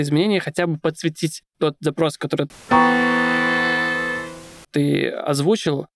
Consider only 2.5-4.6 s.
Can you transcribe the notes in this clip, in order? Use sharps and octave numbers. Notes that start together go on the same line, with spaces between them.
E3 B3 A4 C5 G5 A#5 C#6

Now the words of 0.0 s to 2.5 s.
изменения хотя бы подсветить тот запрос, который